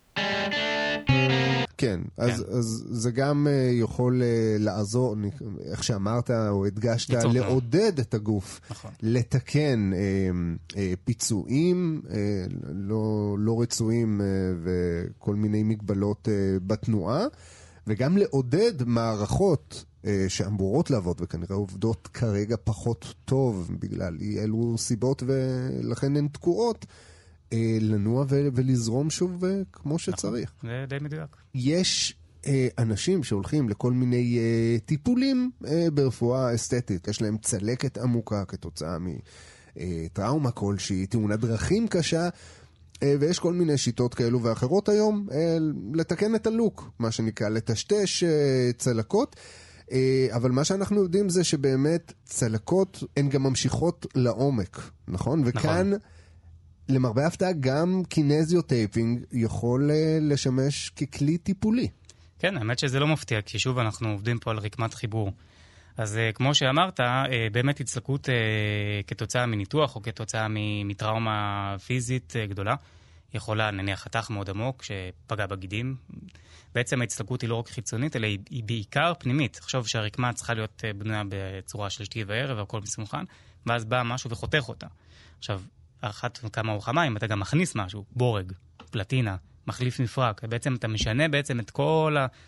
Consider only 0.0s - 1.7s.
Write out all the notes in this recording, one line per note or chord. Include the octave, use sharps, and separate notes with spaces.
G3 G#3
A3 D4
C3 C#4
A#3 B3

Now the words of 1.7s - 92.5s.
כן, אז, אז זה גם אה, יכול אה, לעזור, אני- איך שאמרת או הדגשת. לעודד את הגוף, נכון. לתקן אה, אה, פיצויים אה, לא, לא רצויים אה, וכל מיני מגבלות אה, בתנועה, וגם לעודד מערכות שאמורות לעבוד וכנראה עובדות כרגע פחות טוב בגלל אי אלו סיבות ולכן הן תקועות. אה, לנוע ו- ולזרום שוב אה, כמו שצריך. זה די מדויק. יש אה, אנשים שהולכים לכל מיני אה, טיפולים אה, ברפואה אסתטית, יש להם צלקת עמוקה כתוצאה מטראומה כלשהי, תאונת דרכים קשה. אה, ויש כל מיני שיטות כאלו ואחרות היום אה, לתקן את הלוק, מה שנקרא, לטשטש אה, צלקות. אה, אבל מה שאנחנו יודעים זה שבאמת צלקות הן גם ממשיכות לעומק, נכון? וכאן, למרבה ההפתעה, גם Kinesio Taping יכול אה, לשמש ככלי טיפולי. כן, האמת שזה לא מפתיע, כי שוב אנחנו עובדים פה על רקמת חיבור. אז אה, כמו שאמרת, באמת הצטלקות אה, כתוצאה מניתוח או כתוצאה מטראומה פיזית גדולה, יכולה, נניח חתך מאוד עמוק שפגע בגידים. בעצם ההצטלקות היא לא רק חיצונית, אלא היא, היא בעיקר פנימית. תחשוב שהרקמה צריכה להיות אה, בנויה בצורה של שתי וערב והכל מסונכרן, ואז בא משהו וחותך אותה. עכשיו, אחת כמה וכמה, אם אתה גם מכניס משהו, בורג, פלטינה, מחליף מפרק, בעצם אתה משנה בעצם את כל